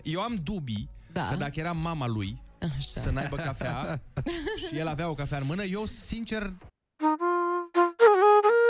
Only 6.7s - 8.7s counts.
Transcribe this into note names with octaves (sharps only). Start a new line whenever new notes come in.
D#4
F4
F4
A#4
G#4
F#4
G#4
G#4
A#4